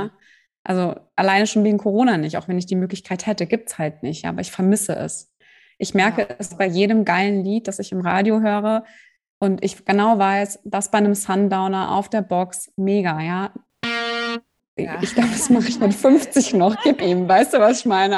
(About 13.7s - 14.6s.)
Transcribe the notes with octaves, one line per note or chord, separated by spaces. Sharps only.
A#3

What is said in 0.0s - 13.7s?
Mhm. Also alleine schon wegen Corona nicht, auch wenn ich die Möglichkeit hätte, gibt's halt nicht, ja, aber ich vermisse es. Ich merke ja. es bei jedem geilen Lied, das ich im Radio höre, und ich genau weiß, dass bei einem Sundowner auf der Box mega, ja.